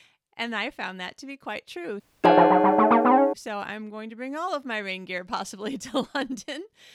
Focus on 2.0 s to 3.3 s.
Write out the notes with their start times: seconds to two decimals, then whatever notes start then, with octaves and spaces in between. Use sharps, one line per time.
2.24 F3 D#4 G#4 C#5 F#5 A5
2.37 F3
2.50 F#3
2.64 G3
2.78 A3
2.91 A#3
3.05 B3
3.11 C4
3.18 C#4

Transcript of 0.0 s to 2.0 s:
And I found that to be quite true.